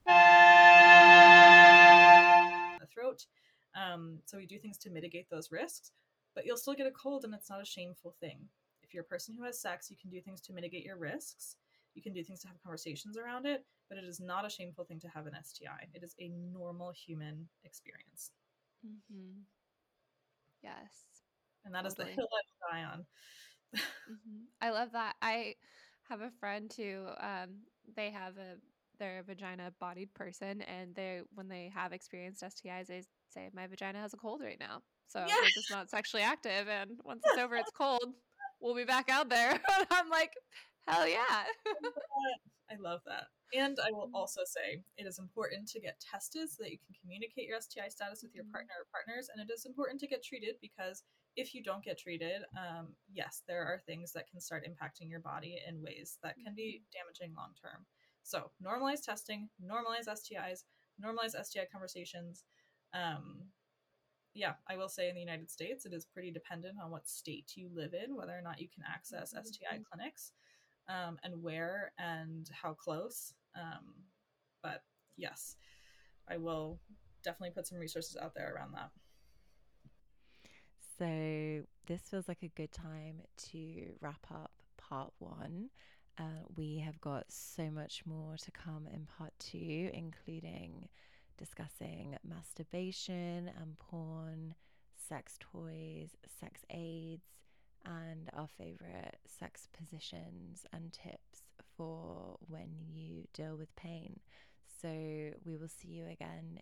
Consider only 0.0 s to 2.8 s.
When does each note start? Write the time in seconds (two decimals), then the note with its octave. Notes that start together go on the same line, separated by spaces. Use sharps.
0.08 F4 A5